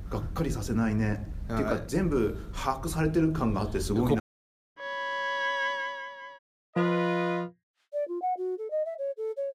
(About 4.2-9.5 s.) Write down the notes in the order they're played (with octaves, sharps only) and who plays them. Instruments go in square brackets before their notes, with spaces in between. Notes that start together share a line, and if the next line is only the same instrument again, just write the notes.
[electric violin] C#5 B5
[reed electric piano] F3 [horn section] F4 B4 D#5
[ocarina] D5
F4
F#5
F#4
A4
D#5
E5
C#5
A4
C#5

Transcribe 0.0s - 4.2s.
がっかりさせないねっていうはい。か全部把握されてる感があってすごいな。